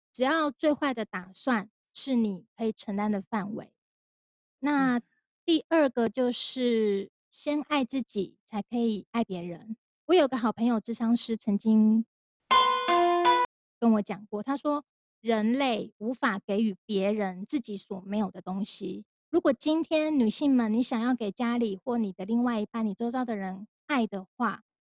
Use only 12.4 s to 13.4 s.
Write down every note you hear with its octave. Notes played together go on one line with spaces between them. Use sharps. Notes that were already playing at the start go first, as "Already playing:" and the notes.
B4 C6
F4
B4 B5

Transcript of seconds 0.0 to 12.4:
只要最坏的打算是你可以承担的范围。那第二个就是。先爱自己，才可以爱别人。我有个好朋友，智商师曾经